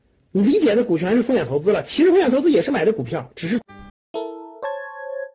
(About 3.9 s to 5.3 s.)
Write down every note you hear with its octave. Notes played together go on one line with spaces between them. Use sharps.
E4 A4 A#4
C5 C#5 A5 G#6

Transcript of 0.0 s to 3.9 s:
你理解的股权是风险投资了，其实风险投资也是买的股票，只是。